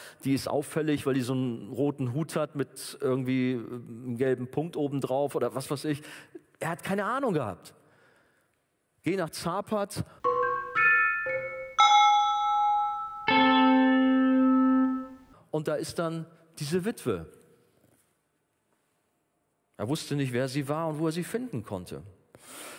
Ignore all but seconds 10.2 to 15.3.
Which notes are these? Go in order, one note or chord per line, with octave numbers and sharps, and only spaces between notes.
B4 C6 C#6
G6
E6 F6 A6 C#7 D#7
C5 C#7
G#5 E6
C4 A4